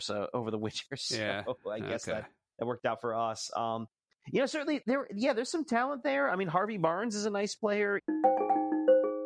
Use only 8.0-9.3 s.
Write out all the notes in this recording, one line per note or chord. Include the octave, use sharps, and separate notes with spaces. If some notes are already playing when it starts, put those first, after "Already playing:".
D#4
C5 G5
G#4 G#5
G5
D#4
D#4
C5
G#4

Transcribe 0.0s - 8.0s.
So over the winter, so yeah. I guess okay. that that worked out for us. Um, you know, certainly there. Yeah, there's some talent there. I mean, Harvey Barnes is a nice player.